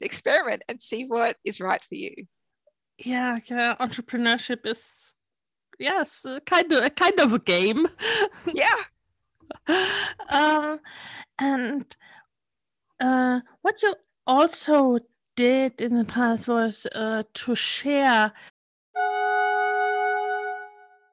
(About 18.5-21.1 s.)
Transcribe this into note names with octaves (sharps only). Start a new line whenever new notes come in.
G#4 F#5